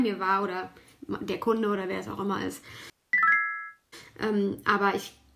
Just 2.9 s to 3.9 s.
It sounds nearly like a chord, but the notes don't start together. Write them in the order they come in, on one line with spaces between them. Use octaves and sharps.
B6 A6 E6 G#6 C7